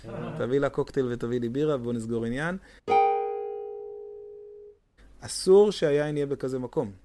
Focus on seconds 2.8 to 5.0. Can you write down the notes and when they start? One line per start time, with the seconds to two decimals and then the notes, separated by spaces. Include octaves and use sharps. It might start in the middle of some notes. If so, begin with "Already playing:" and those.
2.88 G#4 A#4 F#5 G5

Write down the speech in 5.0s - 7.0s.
אסור שהיין יהיה בכזה מקום.